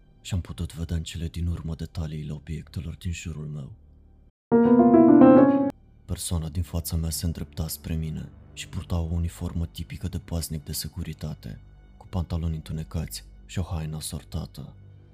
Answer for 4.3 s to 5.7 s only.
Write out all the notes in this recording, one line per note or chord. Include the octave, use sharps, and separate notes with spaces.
A#3
B3
F4
E4
D4
C4
C#4